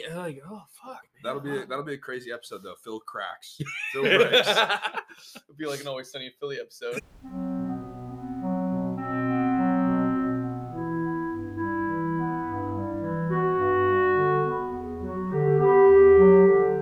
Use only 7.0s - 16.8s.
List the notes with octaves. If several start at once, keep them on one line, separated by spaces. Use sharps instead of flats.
F#3 C4
B2
B3
B2
B3 C4
F#3
B2
B2 C4
B3
F#3
B2
B2
B3
E3 E4
B3
G2
G3 E4
E3
B3
G2
G3
E3
B3 F#4
G2
G3
D3
B3
E2
F#3 F#4
D3 G4
B3 G4
E2
F#3
D3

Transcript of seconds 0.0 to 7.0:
and like, oh fuck. Man. That'll be that'll be a crazy episode though. Phil cracks. Phil breaks. It'd be like an Always Sunny in Philly episode.